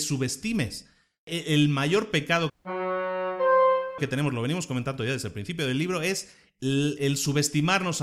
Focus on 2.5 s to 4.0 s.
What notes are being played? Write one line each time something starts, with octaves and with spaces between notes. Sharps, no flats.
F#3
C5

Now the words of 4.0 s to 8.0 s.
que tenemos, lo venimos comentando ya desde el principio del libro, es el, subestimarnos